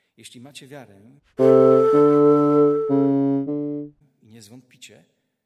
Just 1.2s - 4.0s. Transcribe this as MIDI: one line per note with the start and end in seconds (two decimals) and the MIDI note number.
1.39 1.81 48
1.39 3.05 69
1.93 2.76 50
2.90 3.41 49
3.47 3.83 50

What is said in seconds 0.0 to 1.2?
jeśli macie wiarę